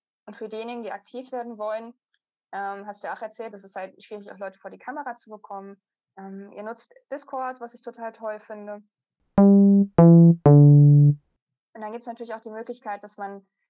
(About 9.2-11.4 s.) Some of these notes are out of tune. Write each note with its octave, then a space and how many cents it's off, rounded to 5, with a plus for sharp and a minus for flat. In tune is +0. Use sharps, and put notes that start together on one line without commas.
G3 +25
E3 +35
D3 -20